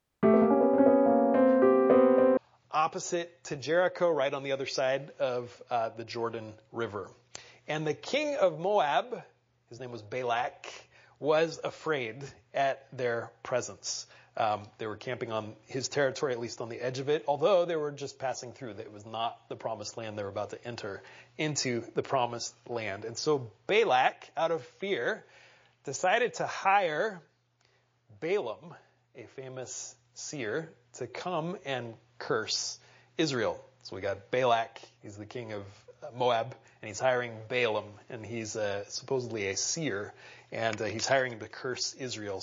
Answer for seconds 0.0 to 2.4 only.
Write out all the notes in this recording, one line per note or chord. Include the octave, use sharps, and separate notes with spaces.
A3 G4
B3
A#3
C#4
B3
C4 C#4
B3
A#3
C4
G4
B3 C4
C4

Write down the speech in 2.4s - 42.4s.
opposite to Jericho, right on the other side of uh, the Jordan River. And the king of Moab, his name was Balak, was afraid at their presence. Um, they were camping on his territory, at least on the edge of it, although they were just passing through. It was not the promised land. They were about to enter into the promised land. And so Balak, out of fear, decided to hire Balaam, a famous seer, to come and curse Israel. So we got Balak, he's the king of Moab, and he's hiring Balaam, and he's uh, supposedly a seer, and uh, he's hiring him to curse Israel.